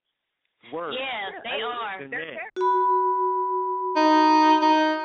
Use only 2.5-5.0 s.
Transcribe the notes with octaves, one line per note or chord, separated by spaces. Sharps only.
F#4 B5
D#4
D#4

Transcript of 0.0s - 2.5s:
Worse. Yeah, they Worse are. They're men.